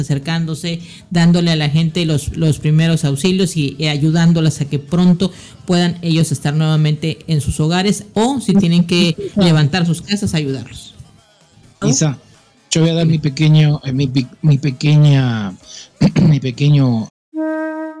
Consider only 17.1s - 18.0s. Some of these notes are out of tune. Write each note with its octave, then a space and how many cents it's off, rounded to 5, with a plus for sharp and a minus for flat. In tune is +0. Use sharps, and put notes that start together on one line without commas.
D#4 +20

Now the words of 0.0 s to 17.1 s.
acercándose, dándole a la gente los, los primeros auxilios y, eh, ayudándolas a que pronto puedan ellos estar nuevamente en sus hogares o si tienen que levantar sus casas, ayudarlos. Isa, yo voy a dar mi pequeño, eh, mi, mi pequeña, mi pequeño